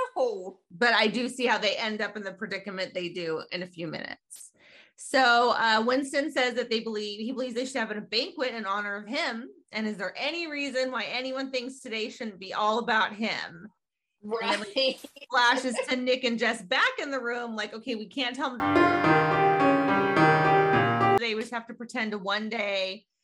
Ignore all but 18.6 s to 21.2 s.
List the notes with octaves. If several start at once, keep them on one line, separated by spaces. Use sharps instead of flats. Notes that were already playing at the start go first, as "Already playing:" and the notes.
Already playing: G2 G3
F4
D#3
G4
C#4
G3
D#3
G4
A#2
G4